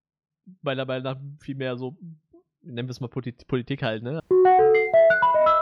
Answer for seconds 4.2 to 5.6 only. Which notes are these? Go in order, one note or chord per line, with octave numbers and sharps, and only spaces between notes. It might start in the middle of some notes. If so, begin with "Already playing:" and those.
F#4
F#5
A4
C7
E5
F#6
B5
D#5
E6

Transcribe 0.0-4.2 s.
meiner Meinung nach viel mehr so, nennen wir es mal Politik halt, ne?